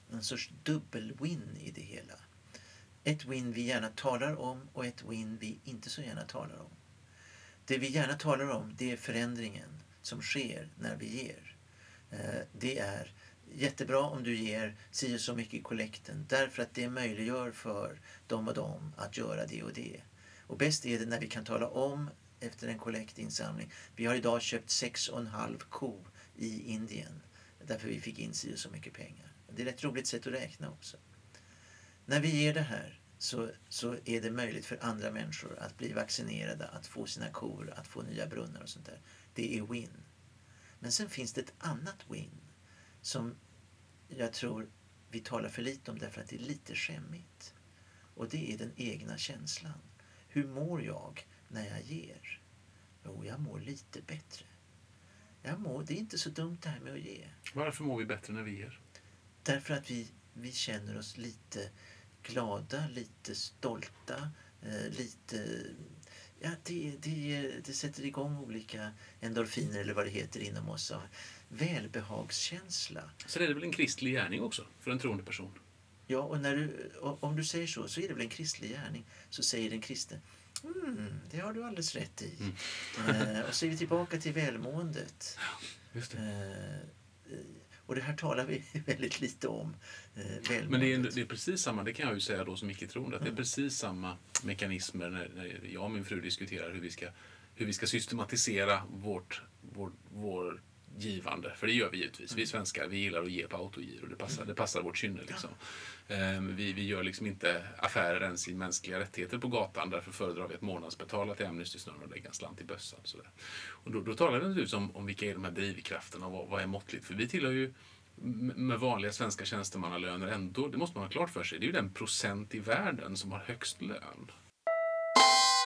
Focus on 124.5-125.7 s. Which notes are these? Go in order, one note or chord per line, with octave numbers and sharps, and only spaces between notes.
E5
B4 G5 C6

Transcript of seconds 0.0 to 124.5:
en sorts dubbel-win i det hela. Ett win vi gärna talar om och ett win vi inte så gärna talar om. Det vi gärna talar om det är förändringen som sker när vi ger. Eh, det är jättebra om du ger si så mycket i kollekten därför att det möjliggör för dem och dem att göra det och det. Och bäst är det när vi kan tala om efter en kollektinsamling. Vi har idag köpt sex och en halv ko i Indien därför vi fick in si så mycket pengar. Det är ett roligt sätt att räkna också. När vi ger det här så, så är det möjligt för andra människor att bli vaccinerade, att få sina kor, att få nya brunnar och sånt där. Det är win. Men sen finns det ett annat win som jag tror vi talar för lite om därför att det är lite skämmigt. Och det är den egna känslan. Hur mår jag när jag ger? Jo, jag mår lite bättre. Jag mår, det är inte så dumt det här med att ge. Varför mår vi bättre när vi ger? Därför att vi, vi känner oss lite glada, lite stolta, eh, lite ja, det, det, det sätter igång olika endorfiner eller vad det heter inom oss av välbehagskänsla. Så är det väl en kristlig gärning också för en troende person? Ja, och när du, om du säger så, så är det väl en kristlig gärning. Så säger den kristne, mm, det har du alldeles rätt i. Mm. eh, och så är vi tillbaka till välmåendet. Det. Eh, och det här talar vi väldigt lite om. Eh, Men det är, det är, precis samma, det kan jag ju säga då som icke-troende, att mm. det är precis samma mekanismer när, när jag och min fru diskuterar hur vi ska, hur vi ska systematisera vårt, vår, vår givande. För det gör vi givetvis. Vi mm. svenskar vi gillar att ge på autogiro. Det passar, det passar vårt kynne. Liksom. Um, vi, vi gör liksom inte affärer ens i mänskliga rättigheter på gatan. Därför föredrar vi att månadsbetala till Amnesty snarare och lägga en slant i bössan. Sådär. Och då, då talar vi naturligtvis om, om vilka är de här drivkrafterna och vad, vad är måttligt. För vi tillhör ju med vanliga svenska tjänstemannalöner ändå, det måste man ha klart för sig, det är ju den procent i världen som har högst lön